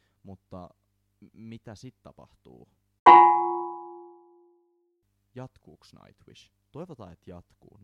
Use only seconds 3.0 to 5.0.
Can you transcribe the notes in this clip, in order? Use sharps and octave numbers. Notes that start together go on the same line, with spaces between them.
F4 F#5 G#5 A#5 B5 C#6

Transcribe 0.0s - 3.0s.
mutta mitä sitten tapahtuu?